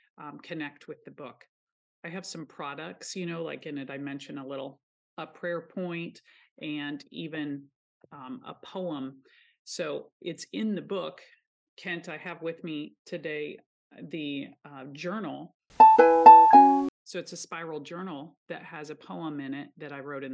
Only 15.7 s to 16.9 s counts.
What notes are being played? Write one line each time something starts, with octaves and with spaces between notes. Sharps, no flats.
A5
E4 B4 G#5
A5
C#4 F#4 G#5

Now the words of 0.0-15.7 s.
um, connect with the book. I have some products, you know, like in it, I mentioned a little a prayer point and even um, a poem. So it's in the book. Kent, I have with me today the uh, journal.